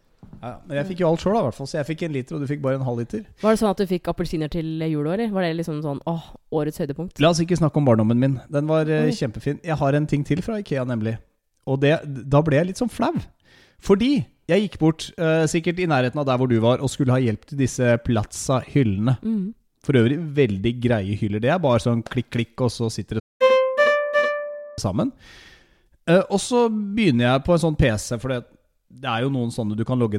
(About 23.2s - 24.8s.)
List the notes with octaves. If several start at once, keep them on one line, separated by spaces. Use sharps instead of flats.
C5
D5
D5